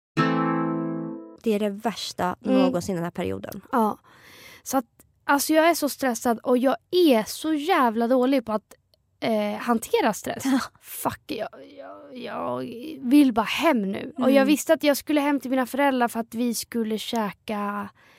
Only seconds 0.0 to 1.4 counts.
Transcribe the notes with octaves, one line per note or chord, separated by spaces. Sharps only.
E3 A3 C4 E4